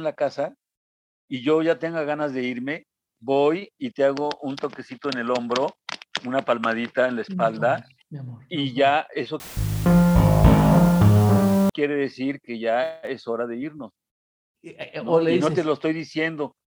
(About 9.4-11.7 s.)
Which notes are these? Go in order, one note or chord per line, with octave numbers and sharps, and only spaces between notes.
G#1
F3
G#1
G#1
F3
G#2
G3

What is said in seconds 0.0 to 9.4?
la casa y yo ya tenga ganas de irme, voy y te hago un toquecito en el hombro, una palmadita en la espalda Mi amor. y ya eso